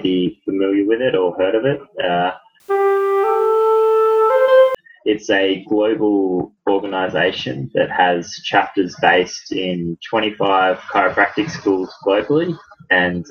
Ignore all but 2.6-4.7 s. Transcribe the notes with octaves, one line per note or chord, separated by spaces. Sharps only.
G4
A4
C5
C5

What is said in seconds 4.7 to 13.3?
it's a global organisation that has chapters based in 25 chiropractic schools globally, and